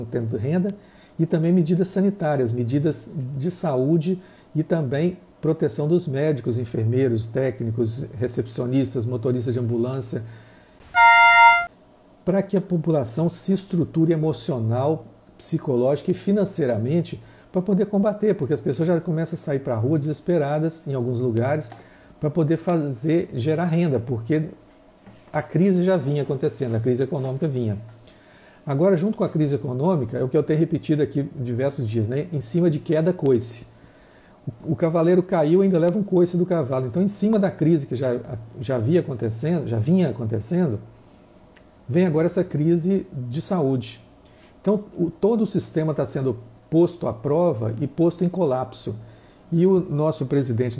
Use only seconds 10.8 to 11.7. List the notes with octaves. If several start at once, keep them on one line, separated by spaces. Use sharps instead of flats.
F5 A#5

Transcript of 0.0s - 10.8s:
tendo renda e também medidas sanitárias, medidas de saúde e também proteção dos médicos, enfermeiros, técnicos, recepcionistas, motoristas de ambulância,